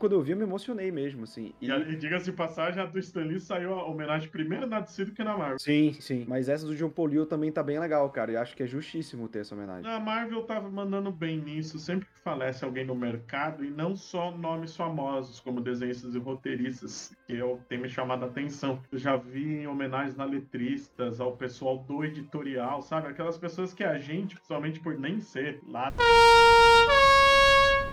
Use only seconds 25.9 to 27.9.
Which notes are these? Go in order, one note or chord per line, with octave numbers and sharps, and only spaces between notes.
A#4
C#5